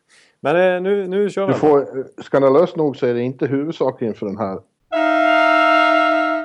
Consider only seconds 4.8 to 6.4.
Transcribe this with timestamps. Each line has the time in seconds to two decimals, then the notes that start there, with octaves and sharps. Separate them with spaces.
4.94 D#4 E5 F5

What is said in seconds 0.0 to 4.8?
Men eh, nu, nu kör vi. Du får, skandalöst nog så är det inte huvudsaken för den här